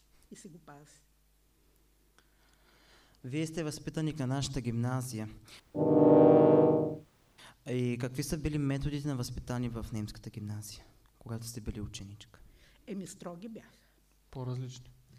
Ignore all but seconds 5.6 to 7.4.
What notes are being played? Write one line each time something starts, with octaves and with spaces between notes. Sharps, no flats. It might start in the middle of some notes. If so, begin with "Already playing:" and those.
G2 B2 D3 D#3 D4